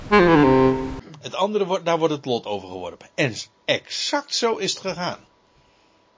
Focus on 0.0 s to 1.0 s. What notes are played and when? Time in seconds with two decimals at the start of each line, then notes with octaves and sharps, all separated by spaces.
0.12 G#3
0.20 F3
0.28 E3
0.36 D3
0.44 C3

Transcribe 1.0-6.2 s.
het andere daar wordt het lot over geworpen. En exact zo is het gegaan.